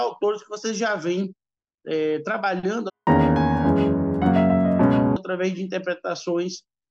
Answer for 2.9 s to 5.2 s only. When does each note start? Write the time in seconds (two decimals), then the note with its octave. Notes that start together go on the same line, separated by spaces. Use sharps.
3.07 E2 D#3 A#3 C#4 A#5
3.36 G#5
3.64 F#2 E3 G#3 C#4
4.22 F#2 C#3 F#3 A#3 F#5
4.36 E5
4.50 E5
4.65 D#5
4.79 C#2 B2 G#3 C#4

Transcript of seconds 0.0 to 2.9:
autores que vocês já vêm é, trabalhando